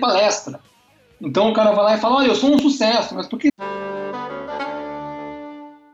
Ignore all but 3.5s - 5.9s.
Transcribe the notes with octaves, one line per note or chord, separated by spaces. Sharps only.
D2 G3
D2
D3
D3 B3
D2 C#4
D2 D4
C#4
D2 D4
D3
D2
D2